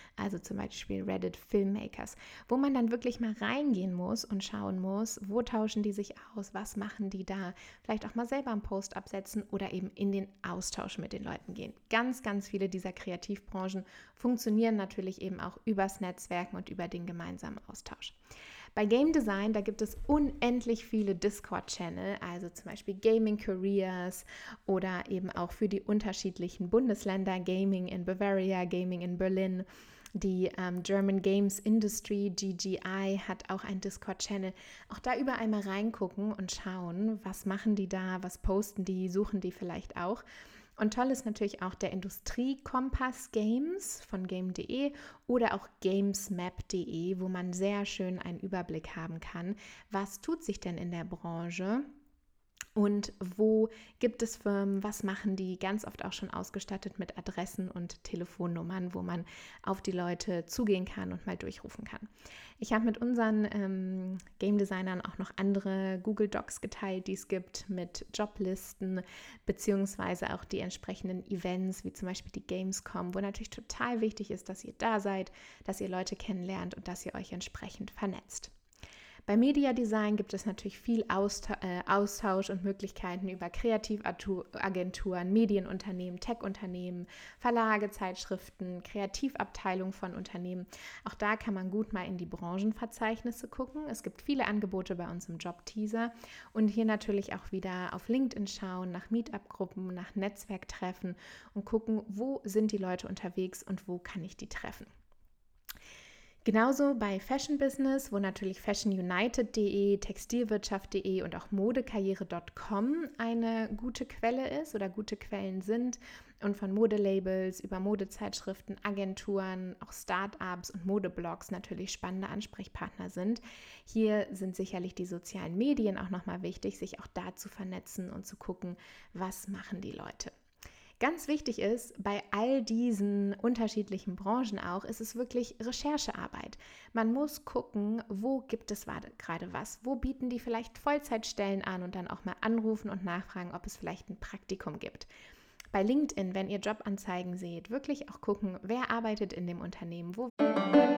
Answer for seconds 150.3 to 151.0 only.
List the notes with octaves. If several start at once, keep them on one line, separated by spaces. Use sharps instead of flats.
A3 D4
G3
B3 D4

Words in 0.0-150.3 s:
also zum Beispiel Reddit Filmmakers, wo man dann wirklich mal reingehen muss und schauen muss, wo tauschen die sich aus, was machen die da, vielleicht auch mal selber einen Post absetzen oder eben in den Austausch mit den Leuten gehen. Ganz, ganz viele dieser Kreativbranchen funktionieren natürlich eben auch übers Netzwerken und über den gemeinsamen Austausch. Bei Game Design, da gibt es unendlich viele Discord-Channel, also zum Beispiel Gaming Careers oder eben auch für die unterschiedlichen Bundesländer, Gaming in Bavaria, Gaming in Berlin. Die ähm, German Games Industry, GGI, hat auch einen Discord-Channel. Auch da überall mal reingucken und schauen, was machen die da, was posten die, suchen die vielleicht auch. Und toll ist natürlich auch der Industriekompass Games von game.de oder auch gamesmap.de, wo man sehr schön einen Überblick haben kann, was tut sich denn in der Branche und wo gibt es Firmen, was machen die, ganz oft auch schon ausgestattet mit Adressen und Telefonnummern, wo man auf die Leute zugehen kann und mal durchrufen kann. Ich habe mit unseren ähm, Game Designern auch noch andere Google Docs geteilt, die es gibt mit Joblisten, beziehungsweise auch die entsprechenden Events, wie zum Beispiel die Gamescom, wo natürlich total wichtig ist, dass ihr da seid, dass ihr Leute kennenlernt und dass ihr euch entsprechend vernetzt. Bei Media Design gibt es natürlich viel äh, Austausch und Möglichkeiten über Kreativagenturen, Medienunternehmen, Tech-Unternehmen, Verlage, Zeitschriften, Kreativabteilungen von Unternehmen. Auch da kann man gut mal in die Branchenverzeichnisse gucken. Es gibt viele Angebote bei uns im Job-Teaser und hier natürlich auch wieder auf LinkedIn schauen, nach Meetup-Gruppen, nach Netzwerktreffen und gucken, wo sind die Leute unterwegs und wo kann ich die treffen. Genauso bei Fashion Business, wo natürlich fashionunited.de, textilwirtschaft.de und auch modekarriere.com eine gute Quelle ist oder gute Quellen sind und von Modelabels über Modezeitschriften, Agenturen, auch Startups und Modeblogs natürlich spannende Ansprechpartner sind. Hier sind sicherlich die sozialen Medien auch nochmal wichtig, sich auch da zu vernetzen und zu gucken, was machen die Leute. Ganz wichtig ist, bei all diesen unterschiedlichen Branchen auch, ist es wirklich Recherchearbeit. Man muss gucken, wo gibt es gerade was, wo bieten die vielleicht Vollzeitstellen an und dann auch mal anrufen und nachfragen, ob es vielleicht ein Praktikum gibt. Bei LinkedIn, wenn ihr Jobanzeigen seht, wirklich auch gucken, wer arbeitet in dem Unternehmen, wo